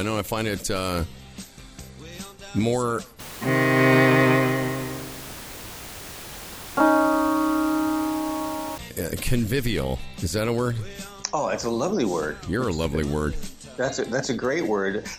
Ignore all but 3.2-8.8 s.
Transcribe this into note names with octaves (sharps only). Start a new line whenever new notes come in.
C3 D#3
C#4 D#4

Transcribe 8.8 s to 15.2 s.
uh, convivial. Is that a word? Oh, it's a lovely word. You're a lovely word. That's a, that's a great word.